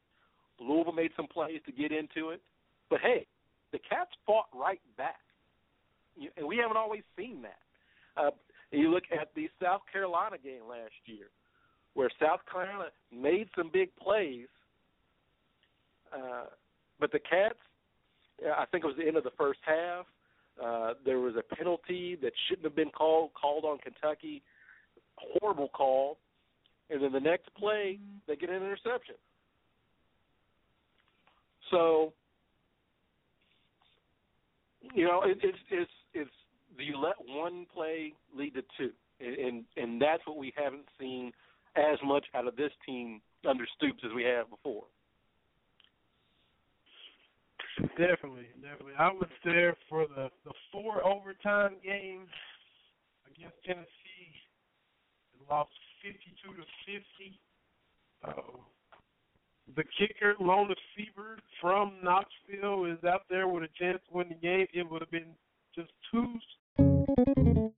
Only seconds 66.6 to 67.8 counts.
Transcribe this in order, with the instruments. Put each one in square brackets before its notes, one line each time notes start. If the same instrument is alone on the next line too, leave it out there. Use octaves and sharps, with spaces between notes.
[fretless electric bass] F2 C#3 C#4
C#4
B3
C#4
E2 C#3 C4
A#3
A3